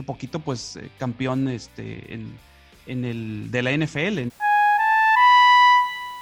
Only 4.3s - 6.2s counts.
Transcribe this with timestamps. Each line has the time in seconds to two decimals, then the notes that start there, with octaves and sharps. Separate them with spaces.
4.42 G#5
4.79 A5
5.17 B5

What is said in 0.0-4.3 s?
poquito, pues eh, campeón, este, en, en el de la NFL,